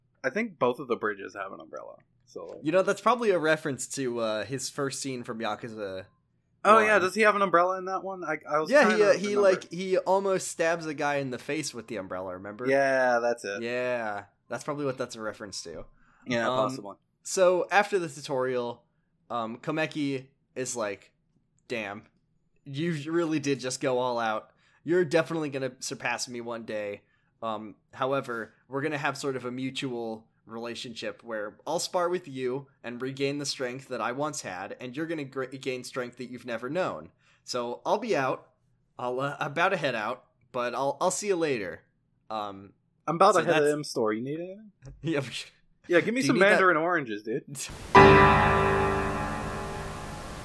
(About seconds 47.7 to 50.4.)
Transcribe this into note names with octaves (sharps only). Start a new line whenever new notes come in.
G#1 D2 G4 B5